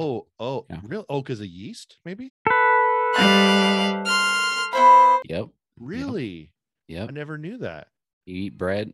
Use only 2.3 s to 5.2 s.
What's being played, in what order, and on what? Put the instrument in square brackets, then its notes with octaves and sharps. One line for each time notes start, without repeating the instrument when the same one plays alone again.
[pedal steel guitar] A4 B4
[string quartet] G3 F5 F#6 [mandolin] C5 D#5 A5
[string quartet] C6 F6
[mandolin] B3 E4 B5 [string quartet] C5